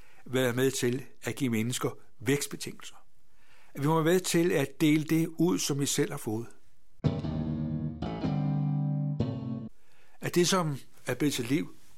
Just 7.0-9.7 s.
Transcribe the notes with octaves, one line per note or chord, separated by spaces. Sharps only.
F#2 C3 D#3 A3
G1 D#2 A2
A1 A3
D3 D#3 G3 C4
A2 C3 A3